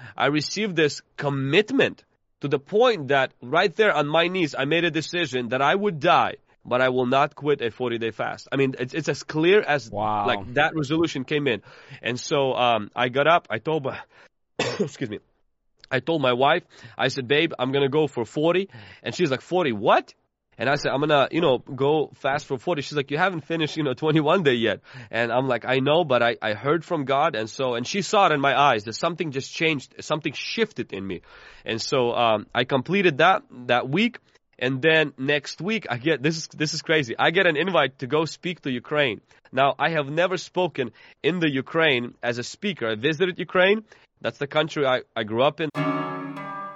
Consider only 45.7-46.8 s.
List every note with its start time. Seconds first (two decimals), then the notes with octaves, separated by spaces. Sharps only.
45.75 D3 D#3 F#3 B3 C#4
46.36 G3